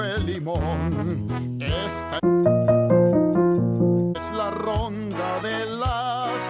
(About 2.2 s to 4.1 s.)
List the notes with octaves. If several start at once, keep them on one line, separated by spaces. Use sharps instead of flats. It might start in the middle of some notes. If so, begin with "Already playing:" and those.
F3 F4
A#2 D#5
A#2 D#5
F3 C5
F3 D#4
F3 F4
A#2
F3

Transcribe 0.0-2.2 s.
el limón. Esta